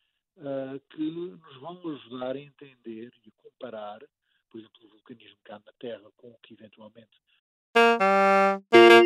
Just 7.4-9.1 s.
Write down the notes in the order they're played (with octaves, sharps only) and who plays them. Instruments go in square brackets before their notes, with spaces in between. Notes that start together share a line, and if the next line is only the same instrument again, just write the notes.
[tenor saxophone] A#3
G3
[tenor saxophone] A#3 [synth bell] F4
[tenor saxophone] A#3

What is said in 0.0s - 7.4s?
uh, que nos vão ajudar a entender e a comparar, por exemplo, o vulcanismo cá na Terra com o que eventualmente